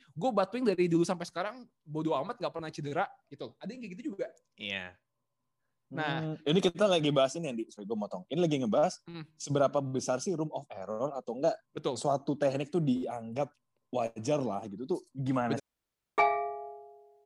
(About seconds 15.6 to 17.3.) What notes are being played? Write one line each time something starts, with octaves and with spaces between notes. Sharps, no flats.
G#4 E5 F5 G#5